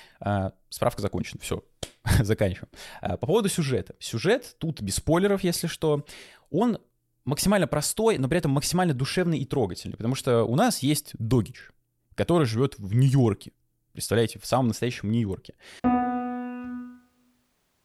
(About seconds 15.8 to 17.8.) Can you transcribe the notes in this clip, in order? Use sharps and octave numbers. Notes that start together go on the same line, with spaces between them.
B3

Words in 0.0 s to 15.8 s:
А, справка закончена, все, заканчиваем. А, по поводу сюжета. Сюжет, тут без спойлеров, если что, он максимально простой, но при этом максимально душевный и трогательный, потому что у нас есть Догич, который живет в Нью-Йорке, представляете, в самом настоящем Нью-Йорке.